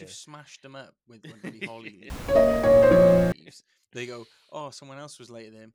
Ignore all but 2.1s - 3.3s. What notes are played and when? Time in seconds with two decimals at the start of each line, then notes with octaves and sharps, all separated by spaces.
2.28 C#5
2.35 A#3 D#5
2.63 A#2 C#5
2.82 C5
2.91 F3 C#5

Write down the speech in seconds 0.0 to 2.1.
you've smashed them up with bloody holly Yeah.